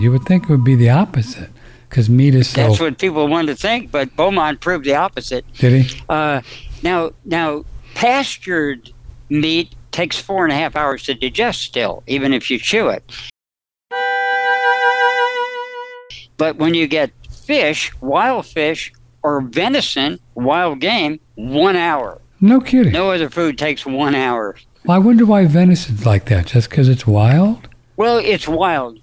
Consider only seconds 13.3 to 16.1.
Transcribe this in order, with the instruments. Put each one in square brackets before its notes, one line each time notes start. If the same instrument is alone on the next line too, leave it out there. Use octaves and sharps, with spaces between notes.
[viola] B4 [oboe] G5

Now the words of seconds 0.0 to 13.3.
You would think it would be the opposite, because meat is so. That's what people want to think, but Beaumont proved the opposite. Did he? Uh, now, now, pastured meat takes four and a half hours to digest still, even if you chew it.